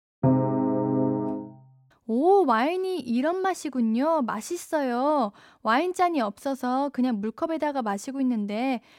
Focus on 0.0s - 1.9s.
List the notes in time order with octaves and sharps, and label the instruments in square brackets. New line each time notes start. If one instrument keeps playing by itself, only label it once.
[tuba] G#2 [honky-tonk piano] C3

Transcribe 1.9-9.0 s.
오, 와인이 이런 맛이군요. 맛있어요. 와인잔이 없어서 그냥 물컵에다가 마시고 있는데,